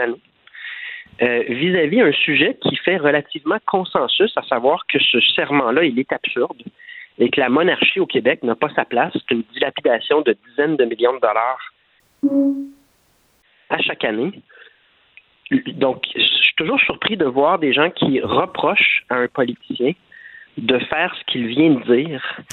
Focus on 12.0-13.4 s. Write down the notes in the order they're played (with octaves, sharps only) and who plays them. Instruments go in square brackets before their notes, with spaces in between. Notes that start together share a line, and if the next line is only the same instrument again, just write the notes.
[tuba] C#4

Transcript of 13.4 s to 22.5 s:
à chaque année. Donc, je suis toujours surpris de voir des gens qui reprochent à un politicien de faire ce qu'il vient de dire